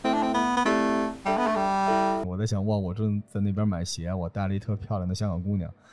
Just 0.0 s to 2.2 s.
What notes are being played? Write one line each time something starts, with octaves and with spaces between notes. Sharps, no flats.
A3 C4 E4 A4 E5
D4
C4
B3
B3
A3 C4 E4 G4 D5
G3 D4 A4 E5 A5
B3
A3
G3
E4 A4 E5